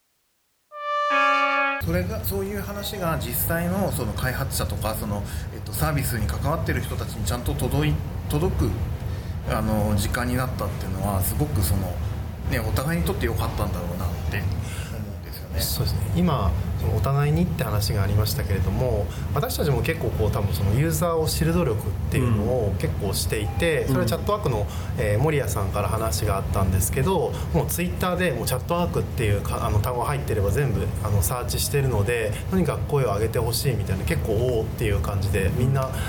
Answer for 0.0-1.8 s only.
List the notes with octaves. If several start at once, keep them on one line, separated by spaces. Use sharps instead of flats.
D5
C#4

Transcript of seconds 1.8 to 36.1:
それがそういう話が実際のその開発者とかその、えっと、サービスに関わってる人たちにちゃんと届い届くあの時間になったっていうのはすごくその、ね、お互いにとって良かったんだろうなってね。そうですね今そのお互いにって話がありましたけれども私たちも結構こう多分そのユーザーを知る努力っていうのを結構していて、それはチャットワークの、えー森谷さんから話があったんですけどもうツイッターでもうチャットワークっていうかあの単語が入ってれば全部あのサーチしてるのでとにかく声を上げてほしいみたいな結構おおっていう感じでみんな